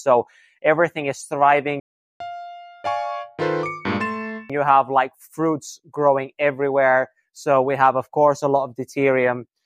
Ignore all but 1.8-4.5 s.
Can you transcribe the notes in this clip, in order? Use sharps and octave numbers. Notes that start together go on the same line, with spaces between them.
F5
D5 F5 G#5 C#6
D#3 F4 A4 B4 C5
D6 C#7
G2 A#2 G#3
A3 C6 A6 E7